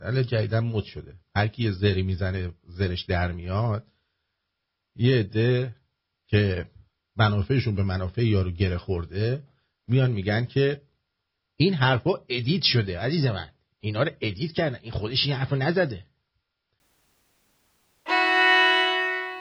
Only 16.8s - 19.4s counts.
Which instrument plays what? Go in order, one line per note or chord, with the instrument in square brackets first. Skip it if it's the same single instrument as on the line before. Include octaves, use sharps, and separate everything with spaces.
[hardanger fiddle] E4 F#4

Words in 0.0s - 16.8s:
الان جدیدن مد شده. هر کی یه زری می‌زنه زرش در میاد. یه عده که منافعشون به منافع یارو گره خورده میان میگن که این حرفا edit شده عزیز من. اینا رو edit کردن. این خودش این حرف نزده.